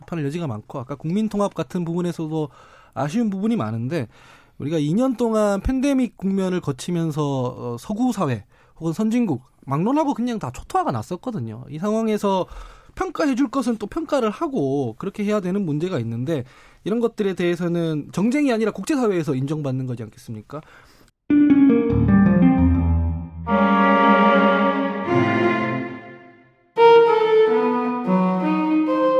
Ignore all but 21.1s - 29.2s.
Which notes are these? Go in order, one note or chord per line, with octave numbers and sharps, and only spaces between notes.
D4
C#4
A#3
D1
G3
F3
C4
E2
E2
G3 G#3 A#3 C#4
A2 C3 F4
A#4
A4
B3
F#3
D#4
C5